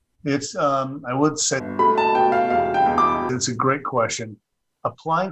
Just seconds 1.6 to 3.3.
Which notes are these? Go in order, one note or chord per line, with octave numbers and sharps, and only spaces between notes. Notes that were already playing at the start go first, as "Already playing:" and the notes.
Already playing: G1
A3 B5
A5
B2 G5
F5
E2 F5
G5
E2
D6